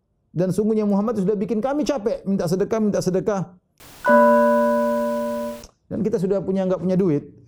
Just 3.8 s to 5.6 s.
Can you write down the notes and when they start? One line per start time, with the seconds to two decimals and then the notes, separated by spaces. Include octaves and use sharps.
4.05 A#3 D5 B5 F#6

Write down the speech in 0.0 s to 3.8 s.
dan sungguhnya Muhammad sudah bikin kami capek minta sedekah minta sedekah